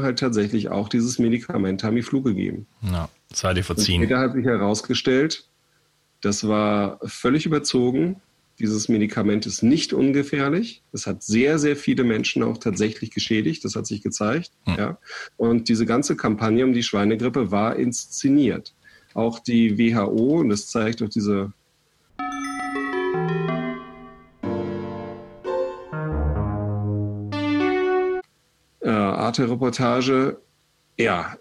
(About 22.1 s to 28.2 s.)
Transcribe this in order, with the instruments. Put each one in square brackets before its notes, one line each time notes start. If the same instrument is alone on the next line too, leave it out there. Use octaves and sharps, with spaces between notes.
[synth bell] C#4
E6
B6
C#4
G#4
F#4
E3
G4
B3
[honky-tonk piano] G2 A#2 D3
F#4 A#4 C5 A5
[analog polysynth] D#3
D2
G#2
D4
F#4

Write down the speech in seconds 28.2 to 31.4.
äh, Arte-Reportage, ja,